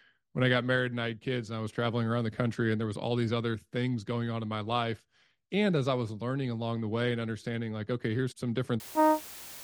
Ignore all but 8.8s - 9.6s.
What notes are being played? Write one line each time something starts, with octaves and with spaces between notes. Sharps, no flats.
D#4